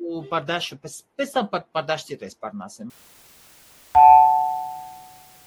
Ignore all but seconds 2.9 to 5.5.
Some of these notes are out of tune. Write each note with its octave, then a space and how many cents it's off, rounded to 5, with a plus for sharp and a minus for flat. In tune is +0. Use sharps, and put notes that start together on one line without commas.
F#5 +0 A5 +0